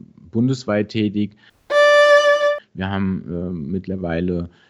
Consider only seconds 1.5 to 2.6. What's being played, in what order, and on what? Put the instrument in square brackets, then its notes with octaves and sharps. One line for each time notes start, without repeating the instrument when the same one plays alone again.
[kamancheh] D5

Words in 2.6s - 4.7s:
Wir haben äh, mittlerweile